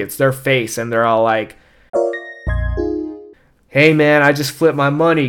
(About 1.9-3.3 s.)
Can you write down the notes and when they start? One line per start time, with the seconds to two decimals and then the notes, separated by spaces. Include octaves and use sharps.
1.93 F4 A#4 C#5 D5 E5 F5
2.13 A#6
2.47 A#1 F2 D#5 C6 G#6
2.77 D#4 F4 G#4